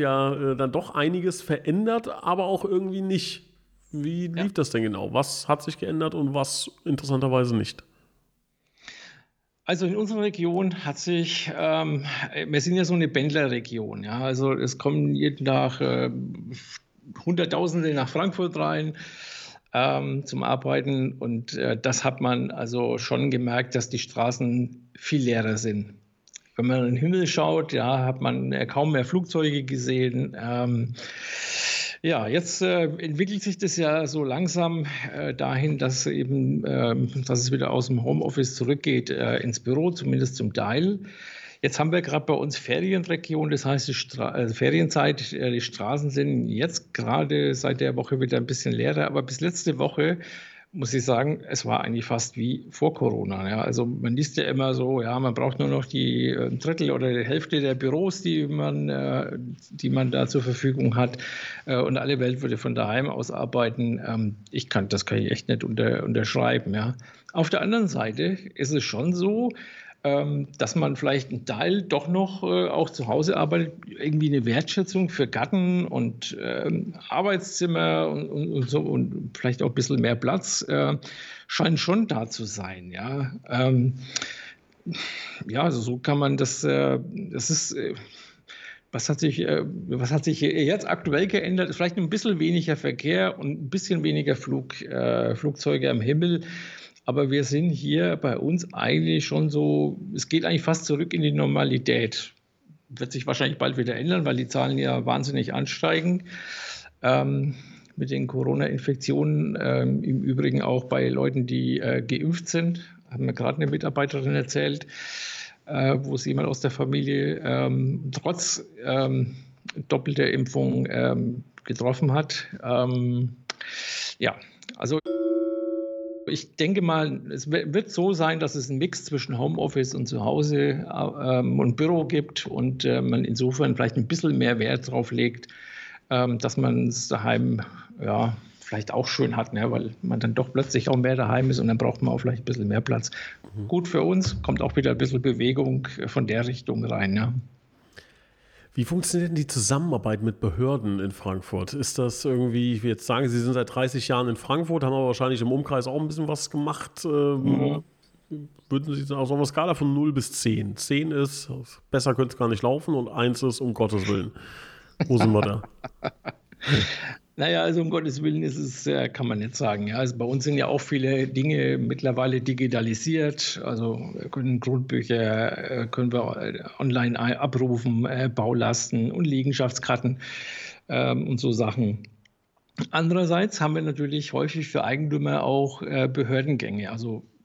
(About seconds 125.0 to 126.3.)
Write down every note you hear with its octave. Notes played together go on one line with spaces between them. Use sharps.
E4 F4 C#5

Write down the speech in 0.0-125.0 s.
ja äh, dann doch einiges verändert, aber auch irgendwie nicht. Wie lief ja. das denn genau? Was hat sich geändert und was interessanterweise nicht? Also in unserer Region hat sich, ähm, wir sind ja so eine Pendlerregion, ja, also es kommen jeden Tag äh, Hunderttausende nach Frankfurt rein ähm, zum Arbeiten. Und äh, das hat man also schon gemerkt, dass die Straßen viel leerer sind. Wenn man in den Himmel schaut, ja, hat man äh, kaum mehr Flugzeuge gesehen. Ähm, ja, jetzt äh, entwickelt sich das ja so langsam äh, dahin, dass eben, äh, dass es wieder aus dem Homeoffice zurückgeht äh, ins Büro, zumindest zum Teil. Jetzt haben wir gerade bei uns Ferienregion, das heißt die Stra also Ferienzeit, äh, die Straßen sind jetzt gerade seit der Woche wieder ein bisschen leerer, aber bis letzte Woche muss ich sagen, es war eigentlich fast wie vor Corona. Ja. Also man liest ja immer so, ja, man braucht nur noch die äh, Drittel oder die Hälfte der Büros, die man, äh, die man da zur Verfügung hat. Äh, und alle Welt würde von daheim aus arbeiten. Ähm, ich kann, das kann ich echt nicht unter, unterschreiben. Ja. Auf der anderen Seite ist es schon so, dass man vielleicht einen Teil doch noch äh, auch zu Hause arbeitet, irgendwie eine Wertschätzung für Garten und ähm, Arbeitszimmer und, und, und, so und vielleicht auch ein bisschen mehr Platz äh, scheint schon da zu sein, ja. Ähm, ja, also so kann man das, äh, das ist, äh, was hat sich, äh, was hat sich jetzt aktuell geändert? Vielleicht ein bisschen weniger Verkehr und ein bisschen weniger Flug, äh, Flugzeuge am Himmel. Aber wir sind hier bei uns eigentlich schon so, es geht eigentlich fast zurück in die Normalität. Wird sich wahrscheinlich bald wieder ändern, weil die Zahlen ja wahnsinnig ansteigen. Ähm, mit den Corona-Infektionen, ähm, im Übrigen auch bei Leuten, die äh, geimpft sind, haben mir gerade eine Mitarbeiterin erzählt, äh, wo es jemand aus der Familie ähm, trotz ähm, doppelter Impfung ähm, getroffen hat. Ähm, ja, also